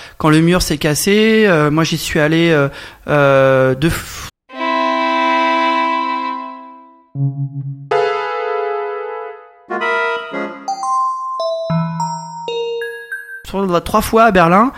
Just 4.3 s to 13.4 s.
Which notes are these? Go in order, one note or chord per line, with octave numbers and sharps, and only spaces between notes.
C4 E4
C#3
G#4 A4 B4 F5
G#3 A#3 F4 F#4
A#4 E5 B5 D#6
F3 G#3 C#4 G#4
G5
C6
E5
E3
A#5
A#4
G#6
G6